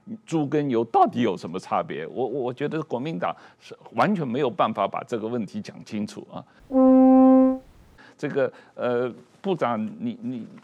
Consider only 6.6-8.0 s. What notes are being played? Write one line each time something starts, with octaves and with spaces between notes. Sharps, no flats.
C4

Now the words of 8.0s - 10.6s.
这个呃，部长，你你。